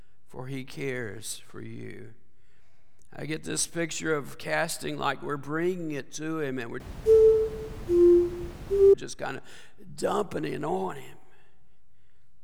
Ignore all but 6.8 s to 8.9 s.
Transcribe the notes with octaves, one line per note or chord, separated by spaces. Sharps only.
A4
F4
G4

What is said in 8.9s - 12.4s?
just kind of dumping it on him